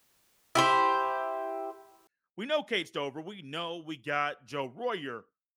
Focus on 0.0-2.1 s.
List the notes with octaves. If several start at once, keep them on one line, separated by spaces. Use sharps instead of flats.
E4 G4 C5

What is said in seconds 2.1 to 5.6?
We know Cade Stover. We know we got Joe Royer.